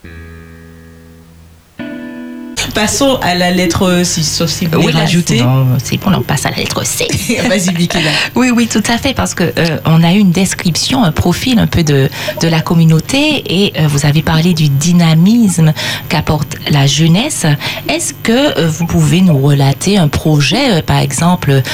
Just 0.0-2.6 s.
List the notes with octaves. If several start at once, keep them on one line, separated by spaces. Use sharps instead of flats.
E2
B3 D4 E4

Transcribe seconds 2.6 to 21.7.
passons à la lettre, si, sauf si vous voulez Oui, rajouter. C'est bon, on passe à la lettre C. Vas-y, Michaela. Oui, oui, tout à fait, parce que euh, on a eu une description, un profil un peu de, de la communauté et euh, vous avez parlé du dynamisme qu'apporte la jeunesse. Est-ce que euh, vous pouvez nous relater un projet, euh, par exemple,